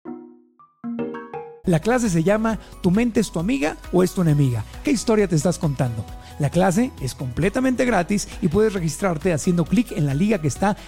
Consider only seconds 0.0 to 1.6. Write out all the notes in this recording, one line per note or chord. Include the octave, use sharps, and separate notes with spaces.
B3 D#4 F4
D6
A#3
B3 C4 D#4 G4 A#4 C#5
A#5 C#6 E6 G6 G#6
A4 A#4 G5 G#5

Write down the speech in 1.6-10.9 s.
La clase se llama ¿Tu mente es tu amiga o es tu enemiga? ¿Qué historia te estás contando? La clase es completamente gratis y puedes registrarte haciendo clic en la liga que está